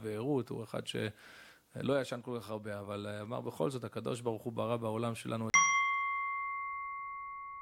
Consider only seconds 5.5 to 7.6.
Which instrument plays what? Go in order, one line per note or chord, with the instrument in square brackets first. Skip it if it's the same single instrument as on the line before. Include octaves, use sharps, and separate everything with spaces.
[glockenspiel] C#6 C7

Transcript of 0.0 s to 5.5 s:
וערות, הוא אחד שלא ישן כל כך הרבה, אבל אמר בכל זאת, הקדוש ברוך הוא ברא בעולם שלנו